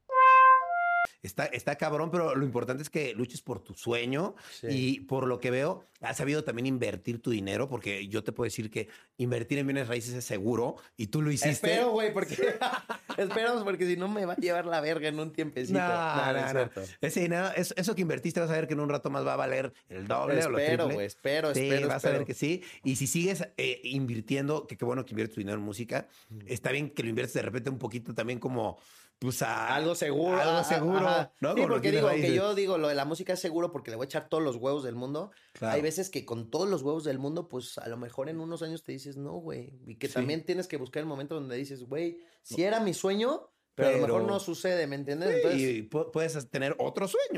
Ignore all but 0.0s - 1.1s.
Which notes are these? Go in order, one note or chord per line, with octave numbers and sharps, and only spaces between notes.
C5
F5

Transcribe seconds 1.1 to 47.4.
Está, está cabrón, pero lo importante es que luches por tu sueño y por lo que veo, has sabido también invertir tu dinero, porque yo te puedo decir que invertir en bienes raíces es seguro y tú lo hiciste. Espero, güey, porque esperamos porque si no me va a llevar la verga en un tiempecito. No, no, no. cierto. Eso, eso que invertiste vas a ver que en un rato más va a valer el doble o lo Espero, triple. güey, espero, Sí, espero, vas a ver espero. que sí. Y si sigues eh, invirtiendo, que qué bueno que inviertes tu dinero en música, está bien que lo inviertes de repente un poquito también como, pues a... Algo seguro. Algo seguro, ajá. ¿no? Sí, porque digo, que raíces. yo digo, lo de la música es seguro porque le voy a echar todos los huevos del mundo. Claro. Hay veces que con todos los huevos del mundo, pues a lo mejor en unos años te dices, no, güey. Y que Sí. también tienes que buscar el momento donde dices, güey, si era mi sueño, pero, a lo mejor no sucede, ¿me entiendes? Sí, Entonces, y pu- puedes tener otro sueño.